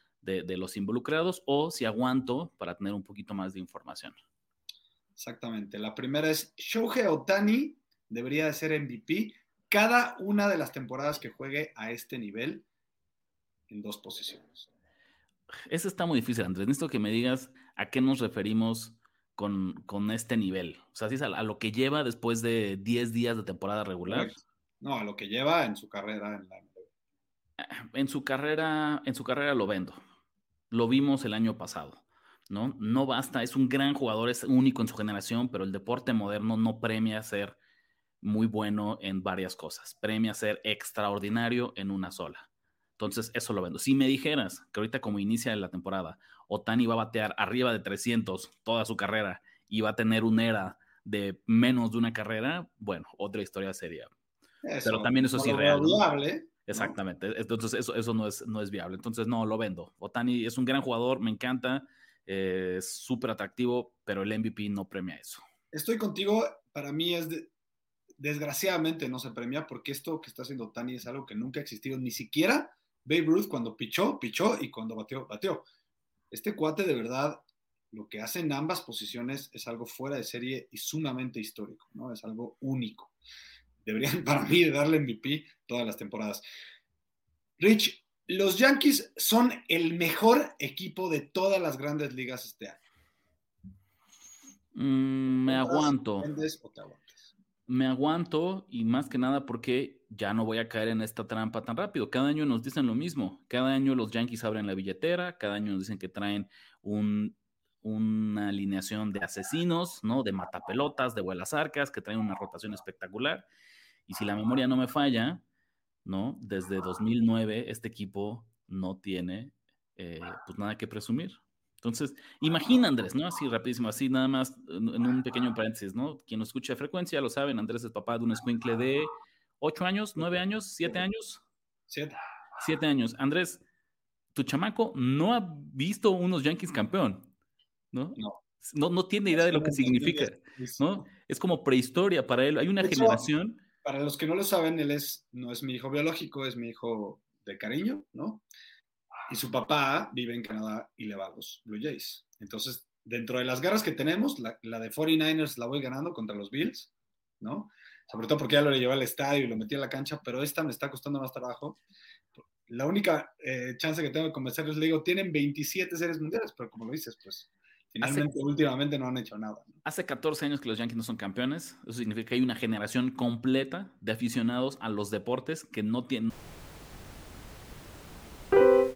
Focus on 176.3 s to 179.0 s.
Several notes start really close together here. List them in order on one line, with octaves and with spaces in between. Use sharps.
G4 B4 C4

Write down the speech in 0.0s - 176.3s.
de, de los involucrados o si aguanto para tener un poquito más de información. Exactamente. La primera es Shohei Otani debería de ser MVP cada una de las temporadas que juegue a este nivel en dos posiciones. Eso está muy difícil, Andrés. Necesito que me digas a qué nos referimos con, este nivel. O sea, ¿sí es a, lo que lleva después de 10 días de temporada regular? No, a lo que lleva en su carrera en la en su carrera, en su carrera lo vendo. Lo vimos el año pasado, ¿no? No basta, es un gran jugador, es único en su generación, pero el deporte moderno no premia ser muy bueno en varias cosas. Premia ser extraordinario en una sola. Entonces, eso lo vendo. Si me dijeras que ahorita como inicia la temporada, Otani va a batear arriba de 300 toda su carrera y va a tener una era de menos de una carrera, bueno, otra historia sería. Pero también eso es irreal. Viable, Exactamente. Entonces, eso, eso no, es, no es viable. Entonces, no, lo vendo. Otani es un gran jugador, me encanta, eh, es súper atractivo, pero el MVP no premia eso. Estoy contigo. Para mí es desgraciadamente no se premia porque esto que está haciendo Otani es algo que nunca ha existido ni siquiera Babe Ruth cuando pichó, pichó y cuando batió, batió. Este cuate de verdad, lo que hace en ambas posiciones es algo fuera de serie y sumamente histórico, ¿no? Es algo único. Deberían para mí darle MVP todas las temporadas. Rich, los Yankees son el mejor equipo de todas las grandes ligas este año. Mm, me aguanto me aguanto y más que nada porque ya no voy a caer en esta trampa tan rápido. Cada año nos dicen lo mismo. Cada año los Yankees abren la billetera, cada año nos dicen que traen un una alineación de asesinos, ¿no? De matapelotas, de vuelas arcas, que traen una rotación espectacular. Y si la memoria no me falla, ¿no? Desde 2009 este equipo no tiene eh, pues nada que presumir. Entonces, imagina Andrés, ¿no? Así rapidísimo, así nada más en un pequeño paréntesis, ¿no? Quien nos escucha de frecuencia lo saben, Andrés es papá de un escuincle de 8 años, 9 años, 7 años. 7. 7 años. Andrés, tu chamaco no ha visto unos Yankees campeón, ¿no? No. No, no tiene idea de lo que significa, ¿no? Es como prehistoria para él. Hay una hecho, generación. Para los que no lo saben, él es, no es mi hijo biológico, es mi hijo de cariño, ¿no? Y su papá vive en Canadá y le va a los Blue Jays. Entonces, dentro de las garras que tenemos, la, de 49ers la voy ganando contra los Bills, ¿no? Sobre todo porque ya lo llevé al estadio y lo metí a la cancha, pero esta me está costando más trabajo. La única eh, chance que tengo de convencerles, le digo, tienen 27 series mundiales, pero como lo dices, pues finalmente, últimamente no han hecho nada. ¿no? Hace 14 años que los Yankees no son campeones. Eso significa que hay una generación completa de aficionados a los deportes que no tienen,